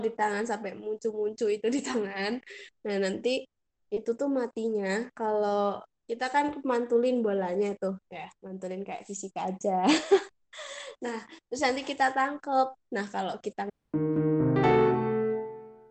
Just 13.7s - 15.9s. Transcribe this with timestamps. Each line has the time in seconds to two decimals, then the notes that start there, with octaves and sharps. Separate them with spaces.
13.94 D#3
14.16 D#3
14.40 C3
14.56 G4
14.63 A3 F#4 A4
14.86 A3